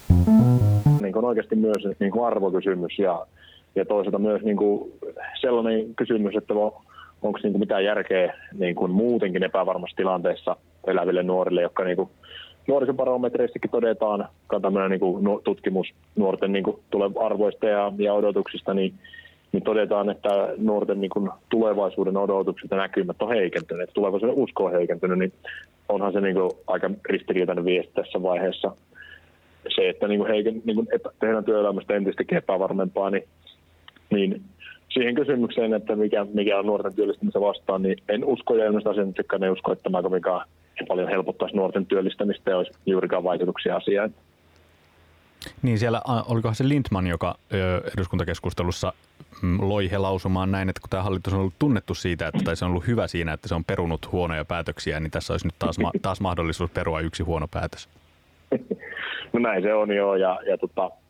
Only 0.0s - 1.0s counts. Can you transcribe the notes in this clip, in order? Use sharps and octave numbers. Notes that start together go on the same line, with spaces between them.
F2
A3
B2
G#2
D3